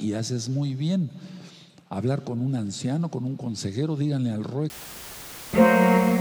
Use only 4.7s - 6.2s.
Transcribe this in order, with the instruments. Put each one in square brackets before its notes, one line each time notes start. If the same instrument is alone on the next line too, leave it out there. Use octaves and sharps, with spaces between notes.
[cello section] F#3 A#3 [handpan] A3 C5